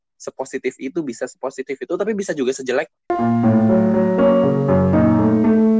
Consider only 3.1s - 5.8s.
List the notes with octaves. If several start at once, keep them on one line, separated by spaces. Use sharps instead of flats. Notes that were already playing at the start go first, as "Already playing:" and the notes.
Already playing: F4
A#2
A2
F#3
F#3
A#3 C#4
C#3
F#2
A#2 D#4
A3
A3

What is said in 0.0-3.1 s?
Sepositif itu bisa sepositif itu tapi bisa juga sejelek.